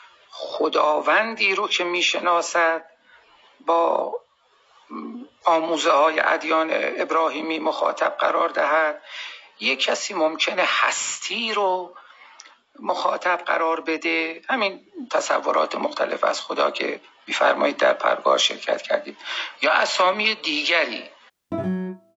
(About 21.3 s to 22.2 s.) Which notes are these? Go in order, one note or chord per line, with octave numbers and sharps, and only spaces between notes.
E4
C3
F#3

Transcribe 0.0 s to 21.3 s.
خداوندی رو که می‌شناسد با آموزه های ادیان ابراهیمی مخاطب قرار دهد. یک کسی ممکنه هستی رو مخاطب قرار بده. همین تصورات مختلف از خدا که میفرمایید در پرگاه شرکت کردید. یا اسامی دیگری